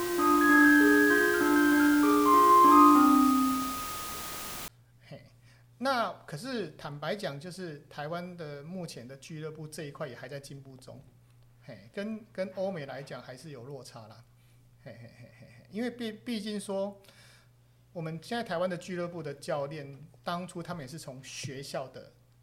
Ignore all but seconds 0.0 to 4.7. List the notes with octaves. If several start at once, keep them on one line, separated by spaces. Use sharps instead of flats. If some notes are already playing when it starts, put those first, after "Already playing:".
Already playing: F4
D4 D#6
G#6
D4
G6
G#4
G#6
F4 G6
F6
D4
G6
D4
F6
G#4 D6
C6
F4
C6
D4 D6
D#6
C4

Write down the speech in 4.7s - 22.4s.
嘿，那可是坦白讲，就是台湾的目前的俱乐部这一块也还在进步中。嘿，跟跟欧美来讲还是有落差啦。嘿嘿嘿嘿嘿，因为毕毕竟说，我们现在台湾的俱乐部的教练，当初他们也是从学校的。